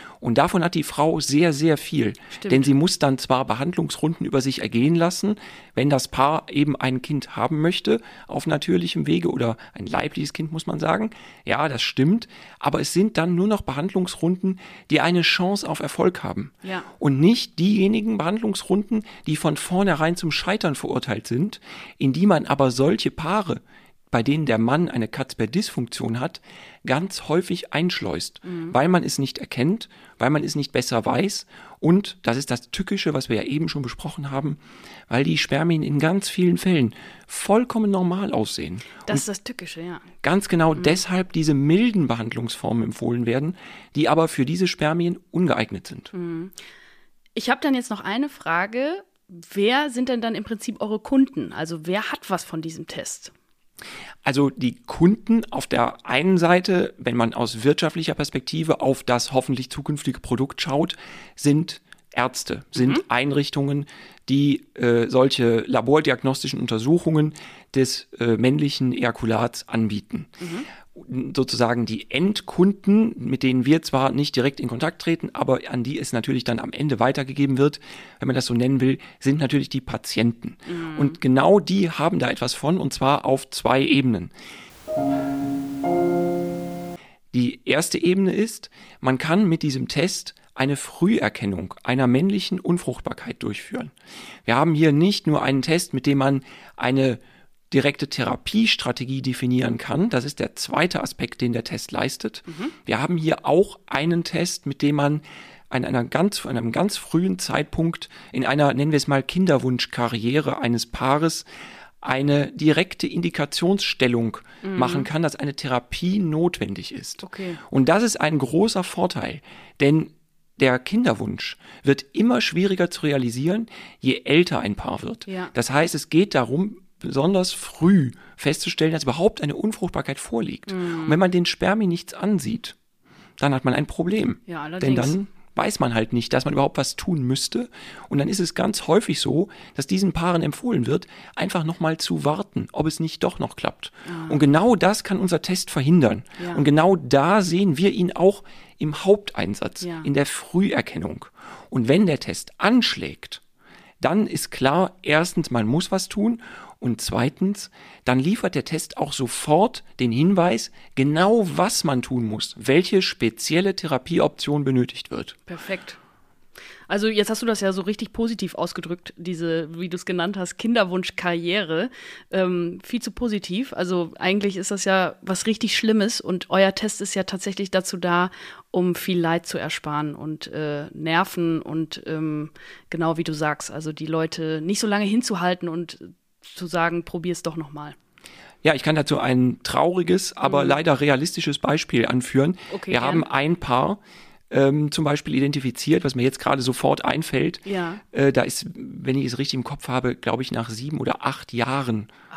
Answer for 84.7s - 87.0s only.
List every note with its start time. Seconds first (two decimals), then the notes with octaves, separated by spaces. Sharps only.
84.88 D#5
84.96 C#3 F5
85.40 C#3
85.84 F3 F5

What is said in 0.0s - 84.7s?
Und davon hat die Frau sehr, sehr viel. Stimmt. Denn sie muss dann zwar Behandlungsrunden über sich ergehen lassen, wenn das Paar eben ein Kind haben möchte, auf natürlichem Wege oder ein leibliches Kind, muss man sagen. Ja, das stimmt. Aber es sind dann nur noch Behandlungsrunden, die eine Chance auf Erfolg haben. Ja. Und nicht diejenigen Behandlungsrunden, die von vornherein zum Scheitern verurteilt sind, in die man aber solche Paare, bei denen der Mann eine Katz-per-Dysfunktion hat, ganz häufig einschleust, mhm. weil man es nicht erkennt, weil man es nicht besser weiß und, das ist das Tückische, was wir ja eben schon besprochen haben, weil die Spermien in ganz vielen Fällen vollkommen normal aussehen. Das und ist das Tückische, ja. Ganz genau mhm. deshalb diese milden Behandlungsformen empfohlen werden, die aber für diese Spermien ungeeignet sind. Mhm. Ich habe dann jetzt noch eine Frage. Wer sind denn dann im Prinzip eure Kunden? Also wer hat was von diesem Test? Also die Kunden auf der einen Seite, wenn man aus wirtschaftlicher Perspektive auf das hoffentlich zukünftige Produkt schaut, sind Ärzte, sind mhm. Einrichtungen, die äh, solche labordiagnostischen Untersuchungen des äh, männlichen Ejakulats anbieten. Mhm sozusagen die Endkunden, mit denen wir zwar nicht direkt in Kontakt treten, aber an die es natürlich dann am Ende weitergegeben wird, wenn man das so nennen will, sind natürlich die Patienten. Mhm. Und genau die haben da etwas von, und zwar auf zwei Ebenen.